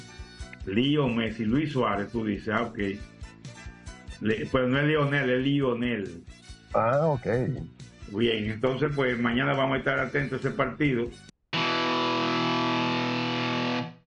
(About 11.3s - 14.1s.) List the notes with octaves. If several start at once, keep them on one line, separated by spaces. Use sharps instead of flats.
B2 E3